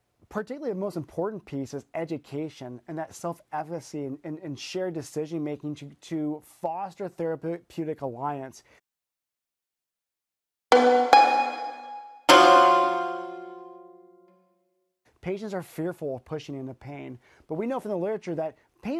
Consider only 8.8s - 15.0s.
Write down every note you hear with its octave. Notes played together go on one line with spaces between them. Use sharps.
B3
G#5
F3 F#3 F4